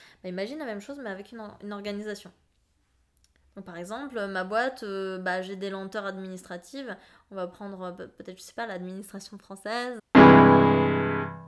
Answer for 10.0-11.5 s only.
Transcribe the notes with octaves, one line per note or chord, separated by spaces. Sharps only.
G2 C3 E3 G#3